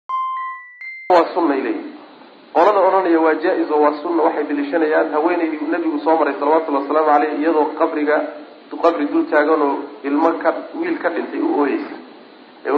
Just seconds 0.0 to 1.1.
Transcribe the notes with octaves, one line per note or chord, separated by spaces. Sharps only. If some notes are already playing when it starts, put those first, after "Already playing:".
C6
B6
C7